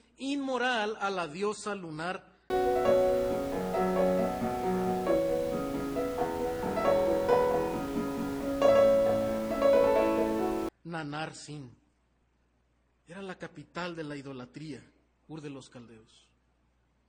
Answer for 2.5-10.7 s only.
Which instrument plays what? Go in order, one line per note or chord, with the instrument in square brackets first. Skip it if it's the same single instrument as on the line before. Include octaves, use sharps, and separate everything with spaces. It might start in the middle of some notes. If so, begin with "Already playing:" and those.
Already playing: [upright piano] B3 C#4 [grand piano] F#4
[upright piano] B3
[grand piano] E5
[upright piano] B2 [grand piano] C#5
[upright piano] B3
C#3
F#2
[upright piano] F#3 [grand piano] E5
[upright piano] F#2 [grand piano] C#5
[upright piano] B2 [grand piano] E5
[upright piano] B2
F#3
B2
[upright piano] E3 [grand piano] C#5
[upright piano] B3
C#3
C#3
[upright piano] B3 [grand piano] E5
[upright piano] E2
B3
E1
[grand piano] E5
[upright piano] E2 [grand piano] C#5
[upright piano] E3
[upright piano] E2 [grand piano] B4
[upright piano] E2
C#3
C#3
C#3
C#4
[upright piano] A1 [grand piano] C#5
[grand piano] E5
C#5
[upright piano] A2
A1
A2
[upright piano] C#4 [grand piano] E5
[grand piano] C#5
[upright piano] A3 [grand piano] B4
[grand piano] A4
[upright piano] A3 [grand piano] E4
[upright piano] A3
F#4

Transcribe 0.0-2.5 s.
inmoral a la diosa lunar